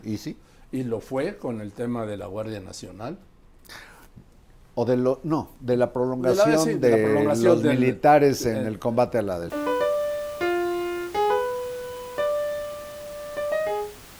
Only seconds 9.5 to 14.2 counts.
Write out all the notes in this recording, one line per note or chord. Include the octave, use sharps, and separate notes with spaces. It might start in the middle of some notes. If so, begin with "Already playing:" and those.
D4
B4
D5
F4
G#4
B4
D5
D5
D#5
G#4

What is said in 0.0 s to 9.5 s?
¿Y sí? y lo fue con el tema de la Guardia Nacional. O de lo, no, de la prolongación sí, de, de la prolongación los del- militares en el combate a la